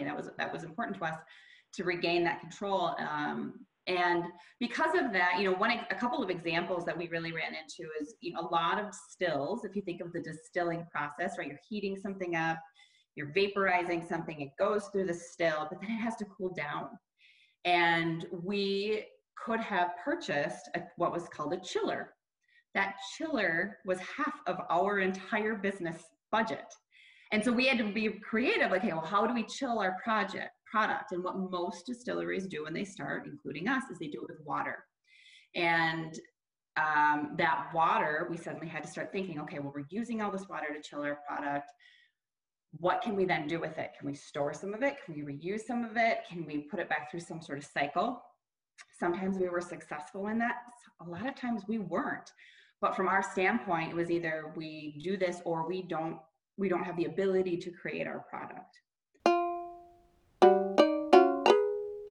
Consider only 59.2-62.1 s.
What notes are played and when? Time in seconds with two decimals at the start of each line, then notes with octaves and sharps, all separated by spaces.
59.26 F4
60.42 G3 F#4
60.78 D#4 D5
61.13 C#4 F4 F#4
61.46 G#4 B4 A#5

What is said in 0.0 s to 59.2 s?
That was, that was important to us to regain that control. Um, and because of that, you know, one a couple of examples that we really ran into is you know a lot of stills. If you think of the distilling process, right, you're heating something up, you're vaporizing something, it goes through the still, but then it has to cool down. And we could have purchased a, what was called a chiller. That chiller was half of our entire business budget. And so we had to be creative, okay, well, how do we chill our project? product. And what most distilleries do when they start, including us, is they do it with water. And um, that water, we suddenly had to start thinking, okay, well, we're using all this water to chill our product. What can we then do with it? Can we store some of it? Can we reuse some of it? Can we put it back through some sort of cycle? Sometimes we were successful in that. A lot of times we weren't. But from our standpoint, it was either we do this or we don't we don't have the ability to create our product.